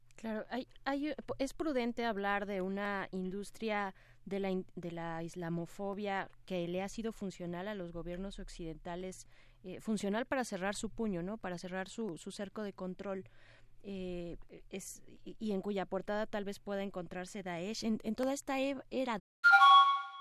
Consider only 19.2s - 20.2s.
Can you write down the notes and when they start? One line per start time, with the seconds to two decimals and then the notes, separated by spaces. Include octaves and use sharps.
19.44 F6
19.52 G5
19.60 C#6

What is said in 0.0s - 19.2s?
Claro, hay, hay, es prudente hablar de una industria de la, de la islamofobia que le ha sido funcional a los gobiernos occidentales, eh, funcional para cerrar su puño, ¿no? Para cerrar su, su cerco de control eh, es, y en cuya portada tal vez pueda encontrarse Daesh, en, toda esta e, era